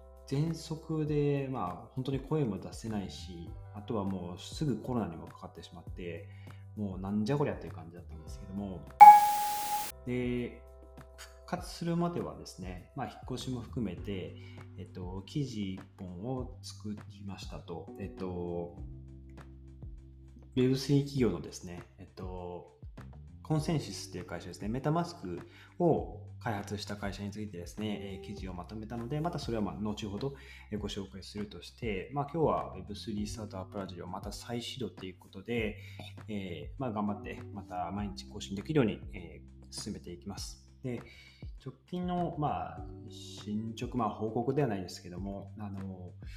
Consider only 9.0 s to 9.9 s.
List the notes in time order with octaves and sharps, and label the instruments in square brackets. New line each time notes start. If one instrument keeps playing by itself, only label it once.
[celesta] G#5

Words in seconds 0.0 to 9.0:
喘息で、まあ、本当に声も出せないし、あとはもうすぐコロナにもかかってしまって、もうなんじゃこりゃっていう感じだったんですけども、